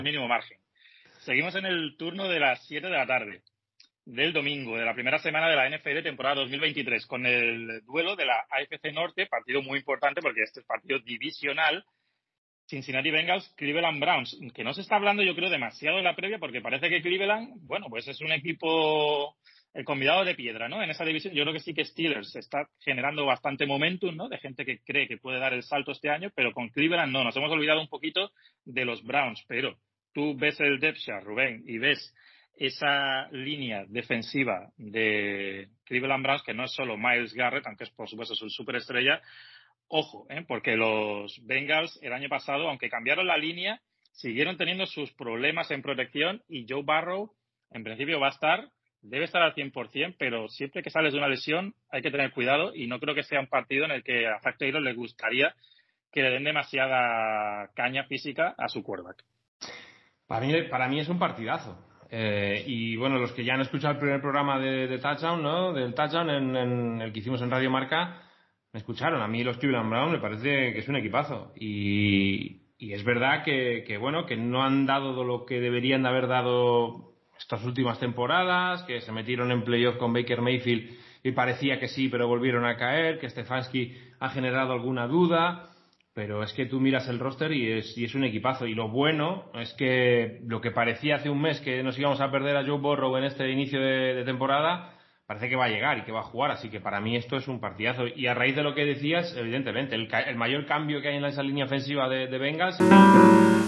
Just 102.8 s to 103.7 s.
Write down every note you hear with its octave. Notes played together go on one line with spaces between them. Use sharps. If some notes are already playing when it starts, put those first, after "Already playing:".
Already playing: A2 F#3
G3
A2 F#3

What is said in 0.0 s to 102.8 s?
mínimo margen. Seguimos en el turno de las 7 de la tarde del domingo de la primera semana de la NFL temporada 2023 con el duelo de la AFC Norte, partido muy importante porque este es partido divisional. Cincinnati Bengals, Cleveland Browns, que no se está hablando yo creo demasiado de la previa porque parece que Cleveland, bueno, pues es un equipo el convidado de piedra, ¿no? En esa división yo creo que sí que Steelers está generando bastante momentum, ¿no? De gente que cree que puede dar el salto este año, pero con Cleveland no, nos hemos olvidado un poquito de los Browns, pero tú ves el depth chart, Rubén, y ves esa línea defensiva de Cleveland Browns, que no es solo Miles Garrett, aunque es por supuesto su superestrella, ojo, ¿eh? porque los Bengals el año pasado, aunque cambiaron la línea, siguieron teniendo sus problemas en protección y Joe Barrow, en principio, va a estar, debe estar al 100%, pero siempre que sales de una lesión hay que tener cuidado y no creo que sea un partido en el que a Zach Taylor le gustaría que le den demasiada caña física a su quarterback. Para mí, para mí es un partidazo. Eh, y bueno, los que ya han escuchado el primer programa de, Touchdown, ¿no? Del Touchdown en, en el que hicimos en Radio Marca, me escucharon. A mí los Cleveland Brown me parece que es un equipazo. Y, y es verdad que, que, bueno, que no han dado lo que deberían de haber dado estas últimas temporadas, que se metieron en playoff con Baker Mayfield y parecía que sí, pero volvieron a caer, que Stefanski ha generado alguna duda. Pero es que tú miras el roster y es, y es un equipazo. Y lo bueno es que lo que parecía hace un mes que nos íbamos a perder a Joe Burrow en este inicio de, temporada, parece que va a llegar y que va a jugar. Así que para mí esto es un partidazo. Y a raíz de lo que decías, evidentemente, el, el mayor cambio que hay en esa línea ofensiva de, de Bengals